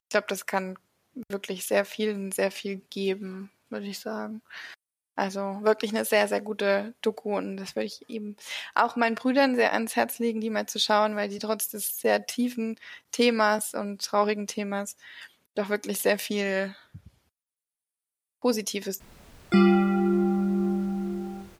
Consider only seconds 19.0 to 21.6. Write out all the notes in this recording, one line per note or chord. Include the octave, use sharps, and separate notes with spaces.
G3 F4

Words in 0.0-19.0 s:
glaube, das kann wirklich sehr vielen sehr viel geben, würde ich sagen. Also wirklich eine sehr, sehr gute Doku und das würde ich eben auch meinen Brüdern sehr ans Herz legen, die mal zu schauen, weil die trotz des sehr tiefen Themas und traurigen Themas doch wirklich sehr viel Positives